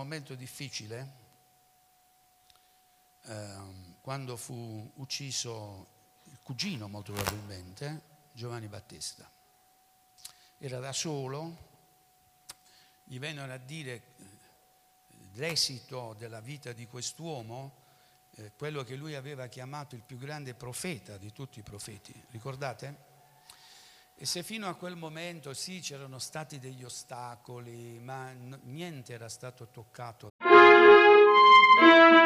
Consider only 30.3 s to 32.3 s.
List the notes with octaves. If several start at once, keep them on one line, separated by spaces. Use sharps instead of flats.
F4 G#4
G#4
C6
E4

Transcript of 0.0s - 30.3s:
momento difficile, eh, quando fu ucciso il cugino molto probabilmente, Giovanni Battista, era da solo, gli vennero a dire l'esito della vita di quest'uomo, eh, quello che lui aveva chiamato il più grande profeta di tutti i profeti, ricordate? E se fino a quel momento sì c'erano stati degli ostacoli, ma n- niente era stato toccato